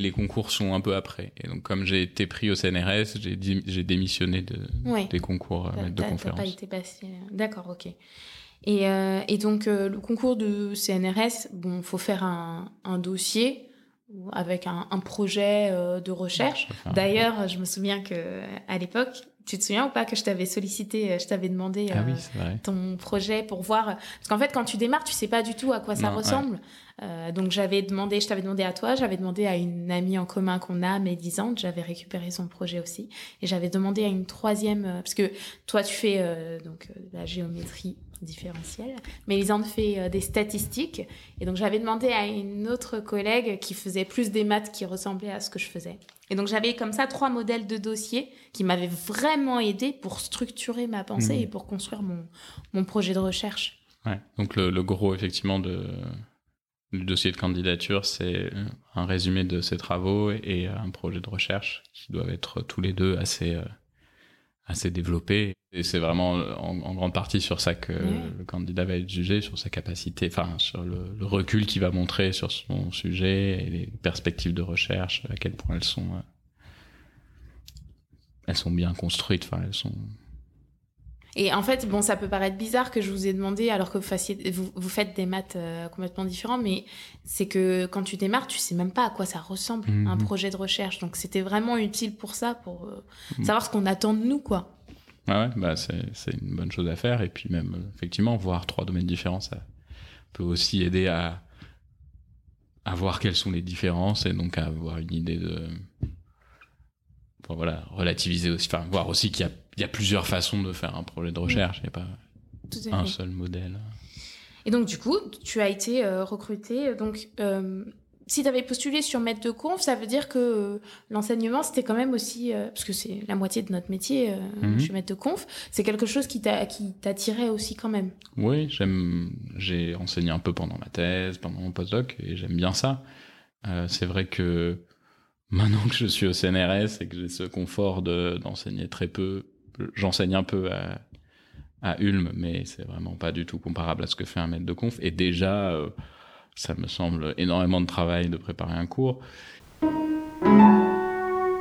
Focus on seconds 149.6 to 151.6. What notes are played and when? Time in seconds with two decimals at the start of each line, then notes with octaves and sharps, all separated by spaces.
149.82 D#4
150.42 F#3 G#3 E4
150.59 F#4 A5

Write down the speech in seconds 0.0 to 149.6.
les concours sont un peu après. Et donc, comme j'ai été pris au CNRS, j'ai, démissionné de, des concours euh, de conférence. pas été passé. Euh, d'accord, ok. Et, euh, et donc, euh, le concours de CNRS, bon, faut faire un, un dossier avec un, un projet de recherche. D'ailleurs, je me souviens que à l'époque, tu te souviens ou pas que je t'avais sollicité, euh, je t'avais demandé ah euh, ton projet pour voir parce qu'en fait quand tu démarres, tu sais pas du tout à quoi ça ressemble. Euh, donc j'avais demandé, je t'avais demandé à toi, j'avais demandé à une amie en commun qu'on a, Médisante, j'avais récupéré son projet aussi, et j'avais demandé à une troisième, euh, parce que toi tu fais euh, donc la géométrie différentielle, Mélisande fait des statistiques, et donc j'avais demandé à une autre collègue qui faisait plus des maths qui ressemblaient à ce que je faisais. Et donc j'avais comme ça trois modèles de dossiers qui m'avaient vraiment aidé pour structurer ma pensée mmh. et pour construire mon mon projet de recherche. Ouais. Donc le, le gros effectivement de le dossier de candidature, c'est un résumé de ses travaux et un projet de recherche qui doivent être tous les deux assez euh, assez développés. Et c'est vraiment en, grande partie sur ça que le candidat va être jugé, sur sa capacité, enfin sur le, le, recul qu'il va montrer sur son sujet et les perspectives de recherche, à quel point elles sont euh, elles sont bien construites, enfin elles sont et en fait, bon, ça peut paraître bizarre que je vous ai demandé, alors que vous, fassiez, vous, vous faites des maths euh, complètement différents, mais c'est que quand tu démarres, tu sais même pas à quoi ça ressemble, mhm. un projet de recherche. Donc c'était vraiment utile pour ça, pour euh, mhm. savoir ce qu'on attend de nous, quoi. Ah ouais, bah c'est une bonne chose à faire. Et puis même, euh, effectivement, voir trois domaines différents, ça peut aussi aider à, à voir quelles sont les différences et donc à avoir une idée de voilà, relativiser aussi, enfin, voir aussi qu'il y a, y a plusieurs façons de faire un projet de recherche, il n'y a pas un seul modèle. Et donc, du coup, tu as été euh, recruté. Donc, euh, si tu avais postulé sur maître de conf, ça veut dire que euh, l'enseignement, c'était quand même aussi, euh, parce que c'est la moitié de notre métier, je suis maître de conf, c'est quelque chose qui t'a qui t'attirait aussi quand même. Oui, j'aime, j'ai enseigné un peu pendant ma thèse, pendant mon postdoc, et j'aime bien ça. c'est vrai que Maintenant que je suis au CNRS et que j'ai ce confort de d'enseigner très peu, j'enseigne un peu à, à Ulm, mais c'est vraiment pas du tout comparable à ce que fait un maître de conf. Et déjà, euh, ça me semble énormément de travail de préparer un cours.